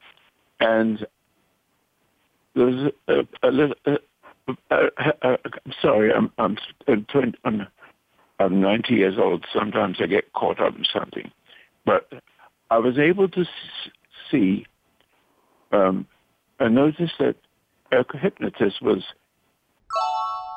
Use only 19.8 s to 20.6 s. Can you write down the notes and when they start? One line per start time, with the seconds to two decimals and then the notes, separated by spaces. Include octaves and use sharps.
19.90 E6
19.93 C#6
19.96 E5
19.98 F#5
20.01 A5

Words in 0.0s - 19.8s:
and there was a, a. Uh, uh, uh, I'm sorry, I'm I'm I'm, 20, I'm I'm 90 years old. Sometimes I get caught up in something, but I was able to see um, and notice that a hypnotist was